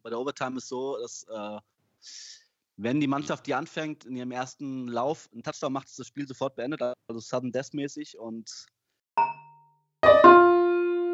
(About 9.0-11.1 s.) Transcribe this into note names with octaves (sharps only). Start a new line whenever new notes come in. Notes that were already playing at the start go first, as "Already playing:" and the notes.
A#5
D5 D#5
F4 C6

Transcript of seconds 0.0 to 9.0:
äh, bei der Overtime ist so, dass äh, wenn die Mannschaft, die anfängt, in ihrem ersten Lauf einen Touchdown macht, ist das Spiel sofort beendet, also Sudden Death mäßig. Und